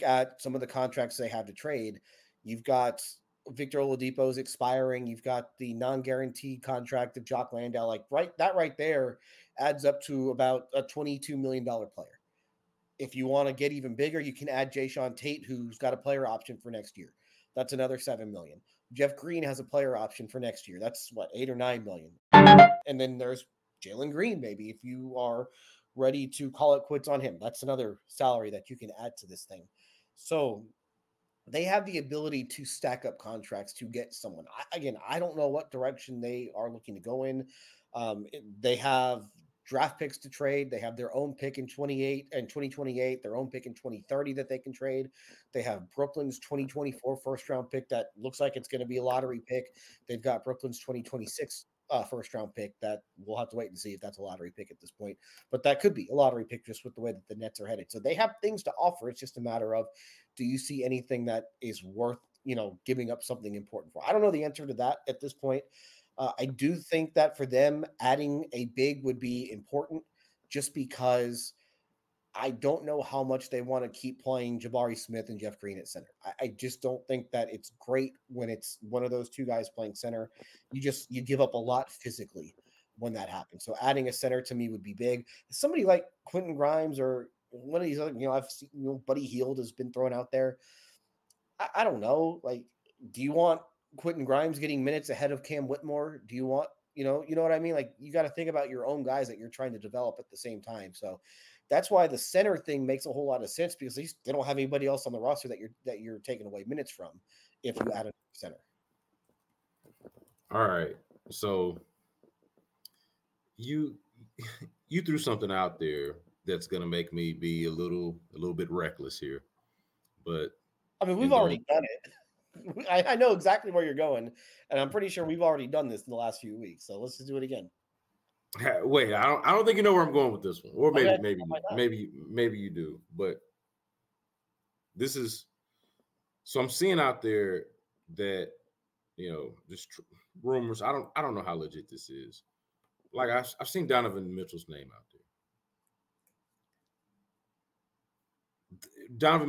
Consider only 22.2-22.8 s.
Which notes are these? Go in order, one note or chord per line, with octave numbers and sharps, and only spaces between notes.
F#2 D3 G3 A5
G#5
F5